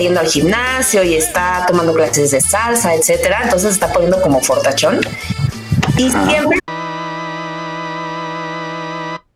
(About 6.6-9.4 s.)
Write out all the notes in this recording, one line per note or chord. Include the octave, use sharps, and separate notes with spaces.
E3 D#4 B4 D5 B5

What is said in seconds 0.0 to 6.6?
yendo al gimnasio y está tomando clases de salsa, etcétera, entonces está poniendo como fortachón. Y siempre